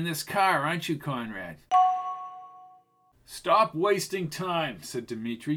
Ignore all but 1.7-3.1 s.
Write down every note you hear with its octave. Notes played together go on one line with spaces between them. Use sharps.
F#5 C#6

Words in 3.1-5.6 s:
Stop wasting time, said Dimitri.